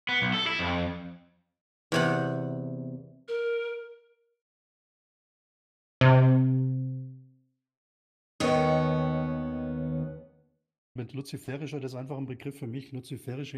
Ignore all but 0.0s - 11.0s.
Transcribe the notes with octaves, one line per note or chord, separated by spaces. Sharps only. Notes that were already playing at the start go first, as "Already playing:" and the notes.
B3
B1
A4
E4
F2
E2 C3 F#5
A#4
C3
D#2 D#3 B3 C#5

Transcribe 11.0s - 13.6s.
mit luziferischer, das ist einfach ein Begriff für mich, luziferische